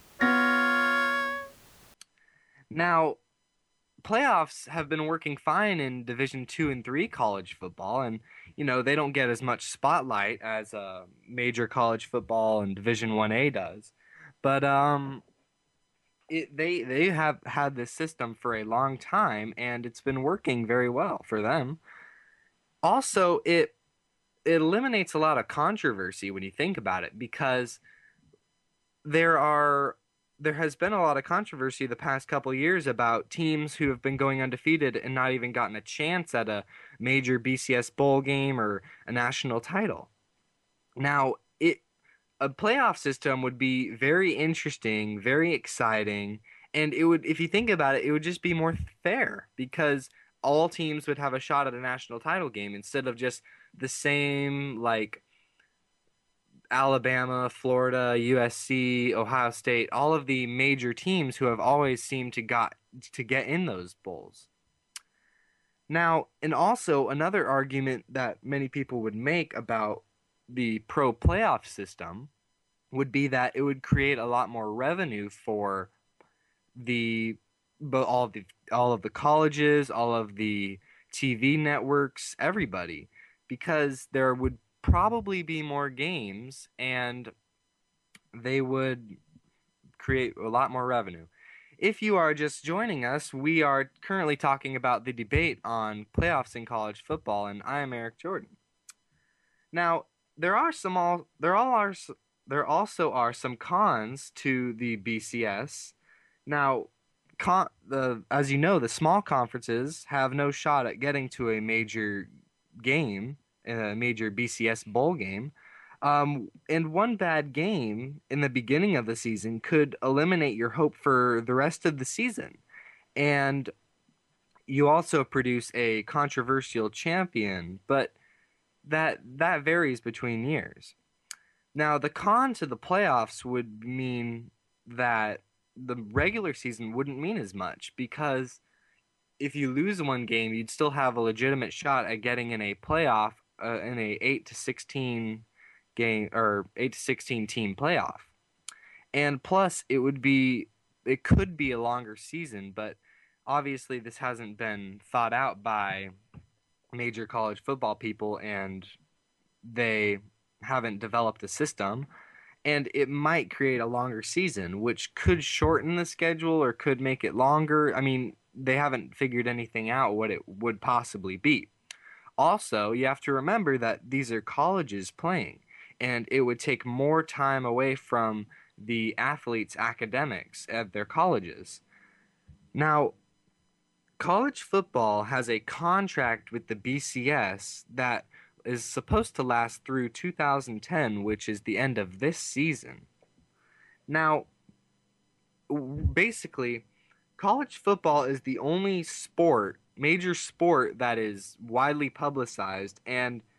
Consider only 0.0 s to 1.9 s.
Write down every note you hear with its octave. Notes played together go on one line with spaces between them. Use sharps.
B3 F4 C#5 A#6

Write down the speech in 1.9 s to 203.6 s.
Now, playoffs have been working fine in Division 2 and 3 college football and you know, they don't get as much spotlight as uh, major college football and Division 1A does. But um it, they they have had this system for a long time and it's been working very well for them. Also, it it eliminates a lot of controversy when you think about it because there are there has been a lot of controversy the past couple years about teams who have been going undefeated and not even gotten a chance at a major BCS bowl game or a national title. Now, a playoff system would be very interesting, very exciting, and it would if you think about it, it would just be more fair because all teams would have a shot at a national title game instead of just the same like Alabama, Florida, USC, Ohio State, all of the major teams who have always seemed to got to get in those bowls. Now, and also another argument that many people would make about the pro playoff system would be that it would create a lot more revenue for the but all of the all of the colleges, all of the TV networks, everybody, because there would probably be more games and they would create a lot more revenue. If you are just joining us, we are currently talking about the debate on playoffs in college football, and I am Eric Jordan. Now, there are some all there all are there also are some cons to the BCS. Now, con- the as you know, the small conferences have no shot at getting to a major game, a major BCS bowl game. Um, and one bad game in the beginning of the season could eliminate your hope for the rest of the season. And you also produce a controversial champion, but that that varies between years. Now, the con to the playoffs would mean that the regular season wouldn't mean as much because if you lose one game, you'd still have a legitimate shot at getting in a playoff uh, in a 8 to 16 game or 8 to 16 team playoff. And plus it would be it could be a longer season, but obviously this hasn't been thought out by major college football people and they haven't developed a system. And it might create a longer season which could shorten the schedule or could make it longer. I mean they haven't figured anything out what it would possibly be. Also you have to remember that these are colleges playing and it would take more time away from the athletes academics at their colleges. Now college football has a contract with the bcs that is supposed to last through 2010, which is the end of this season. Now, basically, college football is the only sport, major sport that is widely publicized and